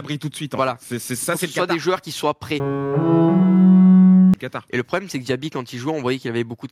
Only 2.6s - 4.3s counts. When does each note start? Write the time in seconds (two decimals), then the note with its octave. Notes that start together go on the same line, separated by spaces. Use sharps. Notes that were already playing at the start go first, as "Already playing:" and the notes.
Already playing: C#3
2.97 E3
3.29 F#3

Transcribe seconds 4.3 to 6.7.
le. Et le problème, c'est que Diaby, quand il jouait, on voyait qu'il avait beaucoup de